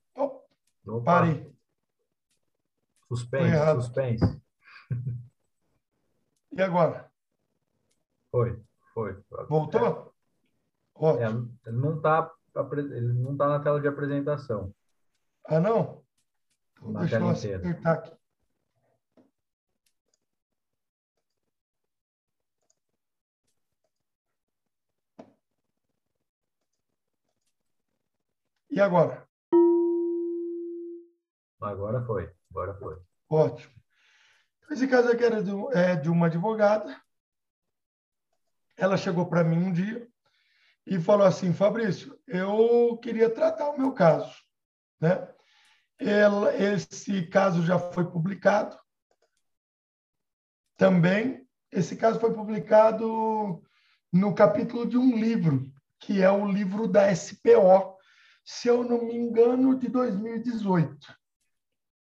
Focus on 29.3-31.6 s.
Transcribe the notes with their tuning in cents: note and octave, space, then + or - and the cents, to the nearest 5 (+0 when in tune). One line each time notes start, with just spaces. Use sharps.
F4 -35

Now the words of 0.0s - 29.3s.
Oh, parei. Suspense, suspense. E agora? Foi, foi. Voltou? Ótimo. É, não está ele não está na tela de apresentação. Ah, não? Então, na deixa eu acertar aqui. E agora?